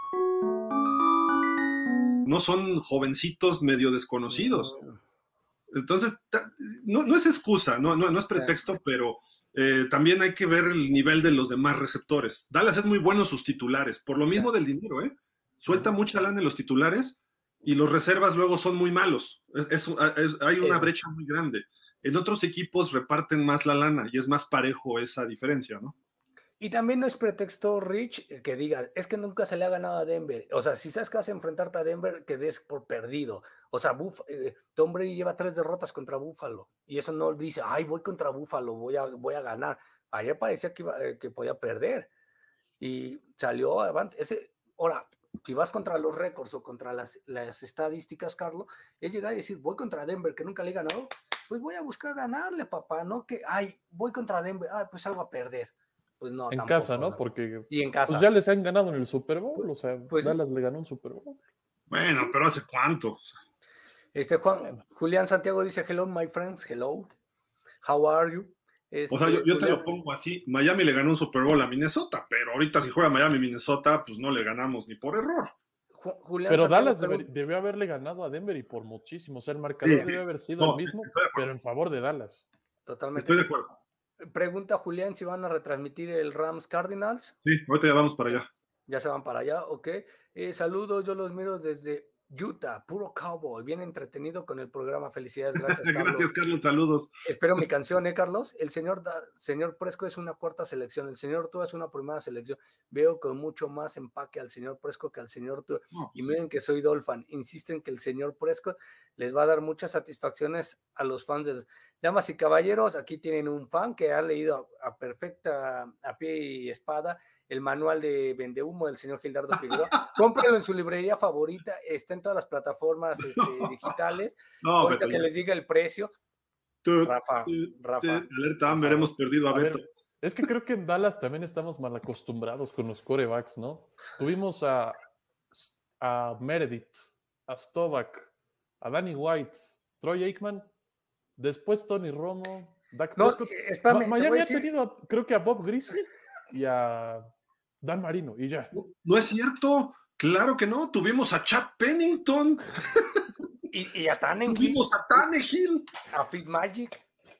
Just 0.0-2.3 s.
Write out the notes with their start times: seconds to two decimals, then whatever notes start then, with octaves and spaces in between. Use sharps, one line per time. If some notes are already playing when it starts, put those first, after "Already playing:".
Already playing: C#6
0.13 F#4
0.42 A3
0.71 C#4 D6
0.86 D#6
1.00 E4 D6
1.14 D6
1.29 C#4 F#6
1.43 B6
1.57 C#4 A#6
1.86 B3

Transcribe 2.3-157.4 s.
No son jovencitos medio desconocidos. Entonces, no, no es excusa, no, no, no es pretexto, pero eh, también hay que ver el nivel de los demás receptores. Dallas es muy bueno en sus titulares, por lo mismo del dinero, ¿eh? Suelta mucha lana en los titulares y los reservas luego son muy malos. Es- es- es- hay una brecha muy grande. En otros equipos reparten más la lana y es más parejo esa diferencia, ¿no? Y también no es pretexto, Rich, que diga, es que nunca se le ha ganado a Denver. O sea, si sabes que vas a enfrentarte a Denver, que des por perdido. O sea, Buff- eh, Tom Brady lleva tres derrotas contra Buffalo. Y eso no dice, ay, voy contra Buffalo, voy a, voy a ganar. Ayer parecía que, iba, eh, que podía perder. Y salió avante. Ese, ahora, si vas contra los récords o contra las, las estadísticas, Carlos, es llegar y decir, voy contra Denver, que nunca le he ganado, pues voy a buscar ganarle, papá, no que, ay, voy contra Denver, ay, pues salgo a perder. Pues no, En tampoco, casa, o ¿no? sea. Porque Y en casa. pues ya les han ganado en el Super Bowl, o sea, Pues- Dallas le ganó un Super Bowl. Bueno, pero ¿hace cuánto? Este Juan, Julián Santiago dice, hello, my friends, hello. How are you? Este, O sea, yo, yo te Julián- lo pongo así. Miami le ganó un Super Bowl a Minnesota, pero ahorita si juega Miami-Minnesota, pues no le ganamos ni por error. Ju- Julián Pero Dallas deber- debió haberle ganado a Denver y por muchísimo. O sea, el marcador Sí. debió haber sido No, el mismo, pero en favor de Dallas. Totalmente. Estoy de acuerdo. Pregunta Julián si van a retransmitir el Rams Cardinals. Sí, ahorita ya vamos para allá. Ya se van para allá, ok. Eh, saludos, yo los miro desde Utah, puro cowboy, bien entretenido con el programa. Felicidades, gracias, Carlos. Gracias, Carlos. Saludos. Espero mi canción, ¿eh, Carlos? El señor, Da- señor Presco es una cuarta selección, el señor Tua es una primera selección. Veo con mucho más empaque al señor Presco que al señor Tua. No, Y miren que soy Dolphin. Insisten que el señor Prescott les va a dar muchas satisfacciones a los fans de los... Damas y caballeros, aquí tienen un fan que ha leído a, a perfecta, a pie y espada, el manual de Vendehumo del señor Gildardo Figueroa. Cómprenlo en su librería favorita, está en todas las plataformas este, digitales. no, Ahorita que les diga el precio, tú- Rafa, tú- Rafa. tú- alerta Amber, hemos perdido a A ver. Es que creo que en Dallas también estamos mal acostumbrados con los corebacks, ¿no? Tuvimos a, a Meredith, a Stovak, a Danny White, Troy Aikman, después Tony Romo, Dak No, Prescott. eh, espérame, Ma- te voy Miami a ha decir- tenido, creo que a Bob Grisel y a Dan Marino, y ya. No, no es cierto. Claro que no. Tuvimos a Chad Pennington, Y, y a Tannenhill, tuvimos a Tannehill. a Fitzmagic.